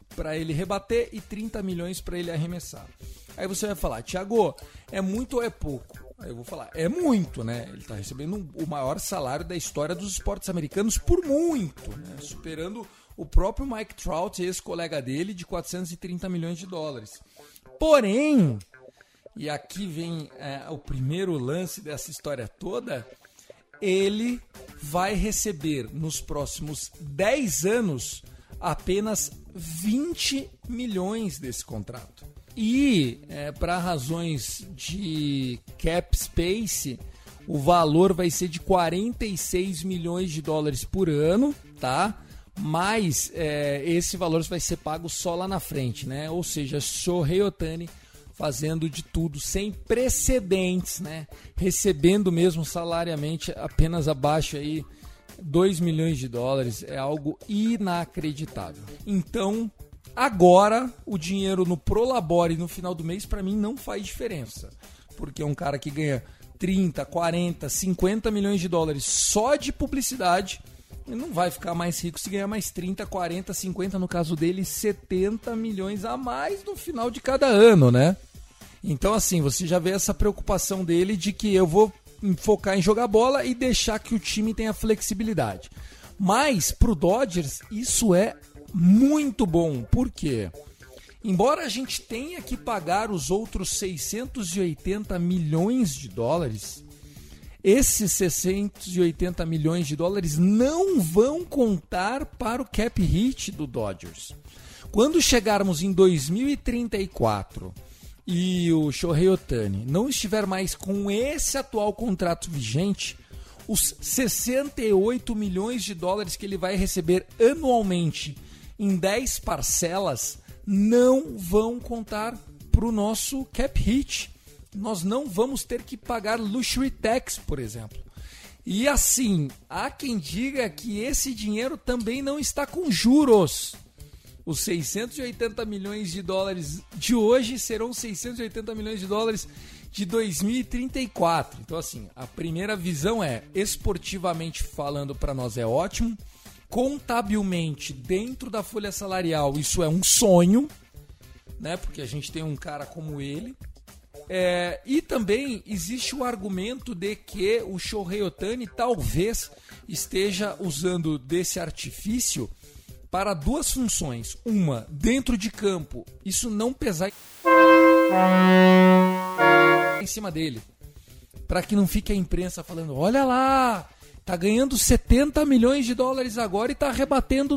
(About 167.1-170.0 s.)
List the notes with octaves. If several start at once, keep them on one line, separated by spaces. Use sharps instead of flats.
E4 C5
F#3
D#3 F4 A#4 C#5 F5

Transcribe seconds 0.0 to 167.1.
para ele rebater e 30 milhões para ele arremessar. Aí você vai falar, Thiago, é muito ou é pouco? Aí eu vou falar, é muito, né? Ele está recebendo o maior salário da história dos esportes americanos por muito, né? Superando o próprio Mike Trout, ex-colega dele, de 430 milhões de dólares. Porém, e aqui vem é, o primeiro lance dessa história toda, ele vai receber nos próximos 10 anos apenas 20 milhões desse contrato. E é, para razões de cap space, o valor vai ser de 46 milhões de dólares por ano, tá? mas é, esse valor vai ser pago só lá na frente, né? Ou seja, Shohei Otani fazendo de tudo sem precedentes, né? Recebendo mesmo salariamente apenas abaixo aí 2 milhões de dólares é algo inacreditável. Então, agora o dinheiro no Prolabore no final do mês para mim não faz diferença, porque é um cara que ganha 30, 40, 50 milhões de dólares só de publicidade ele não vai ficar mais rico se ganhar mais 30, 40, 50, no caso dele, 70 milhões a mais no final de cada ano, né? Então, assim, você já vê essa preocupação dele de que eu vou focar em jogar bola e deixar que o time tenha flexibilidade. Mas, pro Dodgers, isso é muito bom. Por quê? Embora a gente tenha que pagar os outros 680 milhões de dólares, esses 680 milhões de dólares não vão contar para o cap hit do Dodgers. Quando chegarmos em 2034 e o Shohei Otani não estiver mais com esse atual contrato vigente, os 68 milhões de dólares que ele vai receber anualmente em 10 parcelas não vão contar para o nosso cap hit nós não vamos ter que pagar luxury tax, por exemplo. E assim, há quem diga que esse dinheiro também não está com juros. Os 680 milhões de dólares de hoje serão 680 milhões de dólares de 2034. Então, assim, a primeira visão é, esportivamente falando, para nós é ótimo. Contabilmente, dentro da folha salarial, isso é um sonho, né? Porque a gente tem um cara como ele, é, e também existe o argumento de que o Shohei Otani talvez esteja usando desse artifício para duas funções. Uma, dentro de campo, isso não pesar